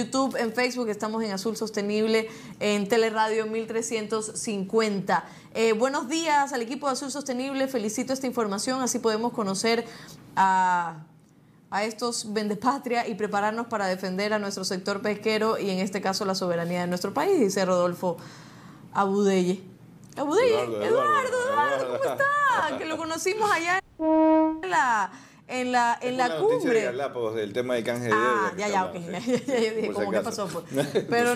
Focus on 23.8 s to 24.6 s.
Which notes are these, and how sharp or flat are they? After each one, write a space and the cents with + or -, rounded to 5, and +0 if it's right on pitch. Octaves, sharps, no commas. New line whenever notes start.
D#4 +30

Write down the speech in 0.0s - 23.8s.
YouTube, en Facebook, estamos en Azul Sostenible, en Teleradio 1350. Eh, buenos días al equipo de Azul Sostenible. Felicito esta información, así podemos conocer a a estos vendepatria y prepararnos para defender a nuestro sector pesquero y en este caso la soberanía de nuestro país, dice Rodolfo Eduardo, Eduardo, Eduardo, ¿cómo está? Que lo conocimos allá